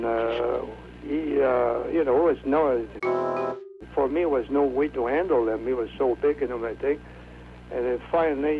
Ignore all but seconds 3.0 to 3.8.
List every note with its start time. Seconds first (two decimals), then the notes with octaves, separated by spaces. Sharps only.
3.02 E2 B2 G#3 C4 E4 F#4
3.37 G4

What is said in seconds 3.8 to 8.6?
for me, it was no way to handle him. He was so big and everything. And then finally,